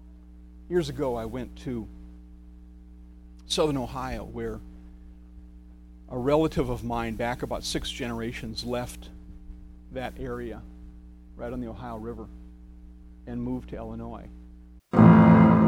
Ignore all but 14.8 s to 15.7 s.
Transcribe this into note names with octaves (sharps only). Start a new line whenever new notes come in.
A1 F2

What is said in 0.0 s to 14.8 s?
years ago, I went to southern Ohio where a relative of mine, back about six generations, left that area right on the Ohio River and moved to Illinois.